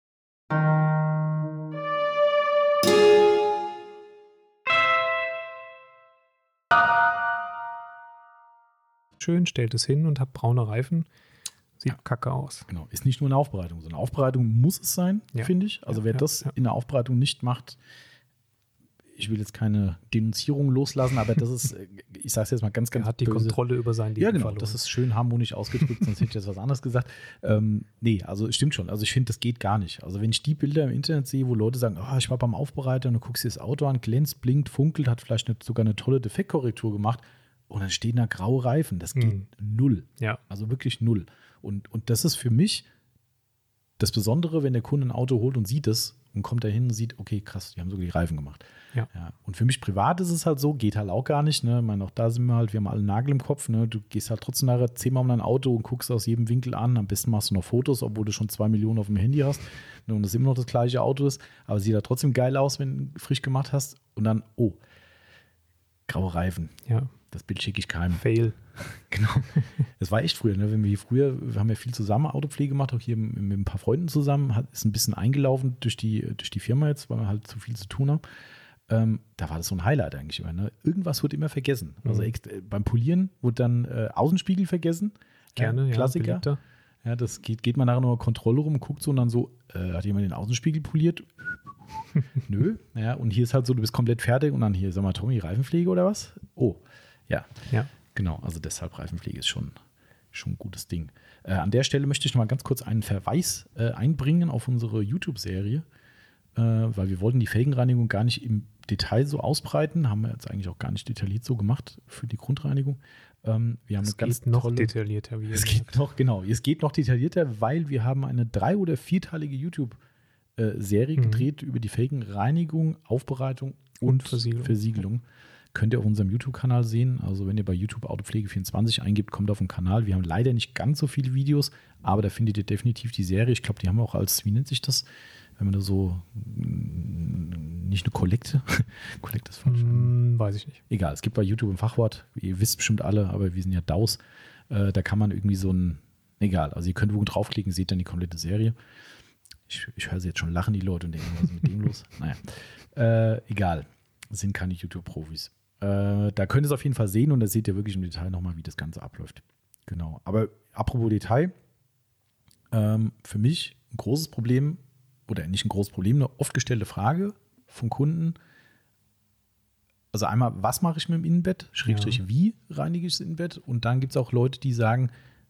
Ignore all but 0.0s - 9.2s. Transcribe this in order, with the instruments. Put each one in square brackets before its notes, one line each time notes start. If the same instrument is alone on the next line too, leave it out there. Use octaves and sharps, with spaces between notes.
[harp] D#3
[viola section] D5
[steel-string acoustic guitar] F4 G#4
[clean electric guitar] C5 E5
[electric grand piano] F5 A#5 D6 D#6 F6 F#6